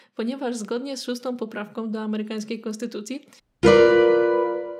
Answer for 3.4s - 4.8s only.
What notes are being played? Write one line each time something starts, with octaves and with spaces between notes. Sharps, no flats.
F4 A#4 B4 D5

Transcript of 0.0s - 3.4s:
ponieważ zgodnie z szóstą poprawką do amerykańskiej konstytucji